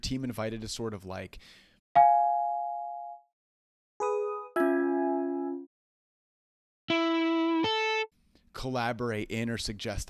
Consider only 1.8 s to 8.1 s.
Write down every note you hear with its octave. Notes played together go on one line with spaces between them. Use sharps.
F5 G#5
G#4 B4 D#6
C#4 F4 E5 G#5
E4
A4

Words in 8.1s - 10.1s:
collaborate in or suggest